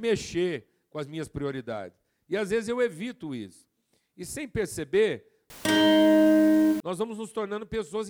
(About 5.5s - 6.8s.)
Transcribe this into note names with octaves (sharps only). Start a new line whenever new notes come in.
G#3 D#4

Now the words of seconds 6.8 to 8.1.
nós vamos nos tornando pessoas